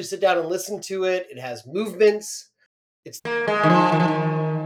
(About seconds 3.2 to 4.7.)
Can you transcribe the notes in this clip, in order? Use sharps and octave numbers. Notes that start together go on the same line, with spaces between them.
A#3
G#3
D#3
F3
D#3
F3
D#3